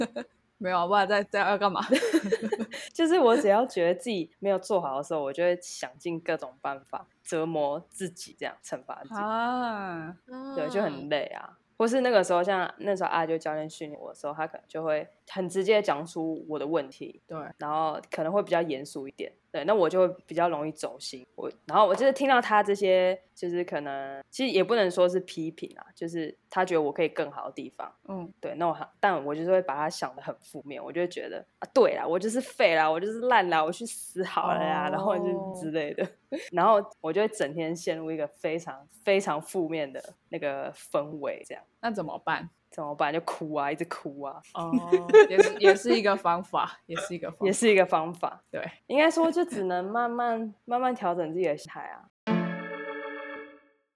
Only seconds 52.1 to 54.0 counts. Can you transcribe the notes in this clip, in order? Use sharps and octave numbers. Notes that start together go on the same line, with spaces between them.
F3 A3 D4 A4 C#5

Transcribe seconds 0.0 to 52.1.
没有，不然在在要干嘛？就是我只要觉得自己没有做好的时候，我就会想尽各种办法折磨自己，这样惩罚自己啊。对，就很累啊。或是那个时候，像那时候阿九教练训练我的时候，他可能就会很直接讲出我的问题，对，然后可能会比较严肃一点。对，那我就会比较容易走心。我，然后我就是听到他这些，就是可能其实也不能说是批评啊，就是他觉得我可以更好的地方。嗯，对，那我但我就是会把他想的很负面，我就会觉得啊，对啦，我就是废啦，我就是烂啦，我去死好了呀，然后就之类的。然后我就会整天陷入一个非常非常负面的那个氛围，这样。那怎么办？怎么办？就哭啊，一直哭啊。哦，也是也是一个方法，也是一个也是一个方法。对， 应该说就只能慢慢慢慢调整自己的心态啊。